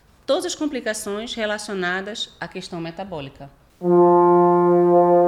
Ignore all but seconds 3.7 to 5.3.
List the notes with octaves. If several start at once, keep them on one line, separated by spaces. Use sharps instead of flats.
F3